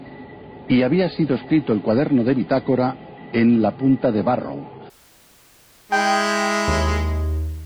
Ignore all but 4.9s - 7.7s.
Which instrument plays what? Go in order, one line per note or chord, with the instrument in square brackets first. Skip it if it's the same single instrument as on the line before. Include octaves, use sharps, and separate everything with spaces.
[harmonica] G#3 E4 [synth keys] G5
[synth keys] D#2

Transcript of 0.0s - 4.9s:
y había sido escrito el cuaderno de bitácora en la punta de Barrow,